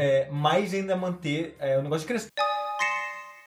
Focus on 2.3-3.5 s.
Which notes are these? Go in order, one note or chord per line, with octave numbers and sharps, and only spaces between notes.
D5 G#5 D#6
C6 A6 A#6 C7 C#7 E7